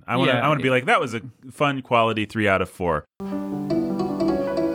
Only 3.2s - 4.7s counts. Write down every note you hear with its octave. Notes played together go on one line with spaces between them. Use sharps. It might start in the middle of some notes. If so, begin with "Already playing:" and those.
Already playing: G3 G4
D4
D3
B3 E4
G3
F#4
D4
E4
C#4 F#4
B4
E4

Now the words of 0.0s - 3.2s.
I want to Yeah. I want to be like that was a fun quality three out of four.